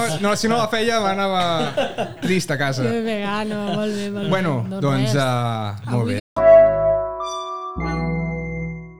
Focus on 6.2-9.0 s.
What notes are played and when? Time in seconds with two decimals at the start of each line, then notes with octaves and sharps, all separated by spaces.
6.36 G#1 E4 F#4 C#5 E5
7.20 D6
7.76 B1 E3 C7